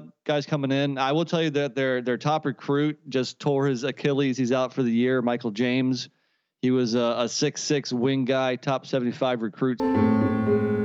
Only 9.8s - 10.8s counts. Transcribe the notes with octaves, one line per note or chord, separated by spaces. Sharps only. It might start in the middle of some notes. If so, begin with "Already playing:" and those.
Already playing: C4 A4 A5
A2
A2
G#3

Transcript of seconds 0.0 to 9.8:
guys coming in. I will tell you that their their top recruit just tore his Achilles. He's out for the year. Michael James. He was a, a six six wing guy, top seventy five recruit.